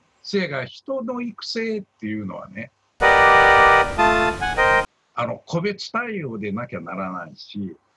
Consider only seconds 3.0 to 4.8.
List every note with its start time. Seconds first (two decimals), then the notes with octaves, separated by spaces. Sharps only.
3.01 G4 A#4 B4 D5 D#5 F#5
3.98 A3 F4 A5 D#6
4.41 F#5 G#5
4.57 A#4 C5 D#5 G5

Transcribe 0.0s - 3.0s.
せやが人の育成っていうのはね、